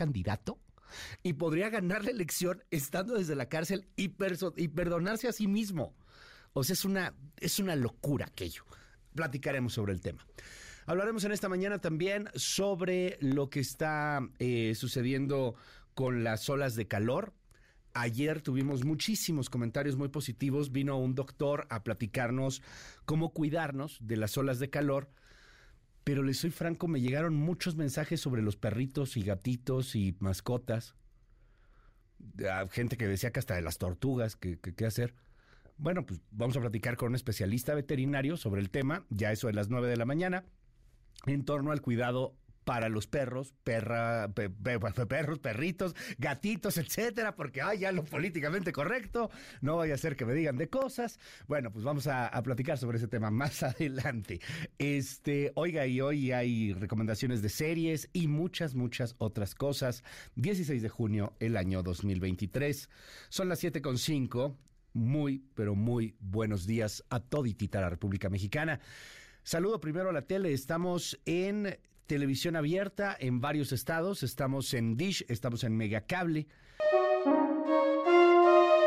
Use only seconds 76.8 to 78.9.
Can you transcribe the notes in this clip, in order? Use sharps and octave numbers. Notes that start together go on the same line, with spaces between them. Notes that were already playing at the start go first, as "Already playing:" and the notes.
Already playing: D#5
F#4
C#4
D#4
D#4 C#5
F4 F5
D#5